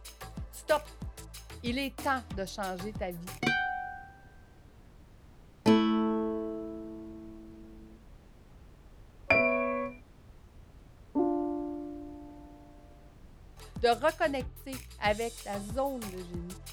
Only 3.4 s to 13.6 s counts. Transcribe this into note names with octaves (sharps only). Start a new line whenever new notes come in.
F#5 G5
A3 E4
B3 C#5 E5 D7
D4 F4